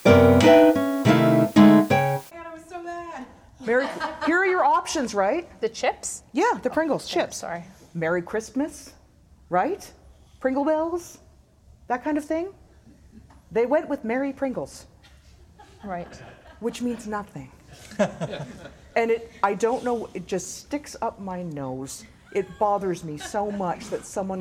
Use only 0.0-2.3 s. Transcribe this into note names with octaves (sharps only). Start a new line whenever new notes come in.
F#2 C3 B3 A#4 D5 G5
D4 D#4 B4 D5 E5 G5
C#4
C3 D#3 A3 D#4 E4 F5
D3 G#3 A3 D#4
C#3 C#5 G5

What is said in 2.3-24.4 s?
god, I was so mad. Mary, here are your options, right? The chips? Yeah, the Pringles chips. sorry. Merry Christmas, right? Pringle bells, that kind of thing. They went with Merry Pringles, Right. which means nothing. and it, I don't know, it just sticks up my nose. It bothers me so much that someone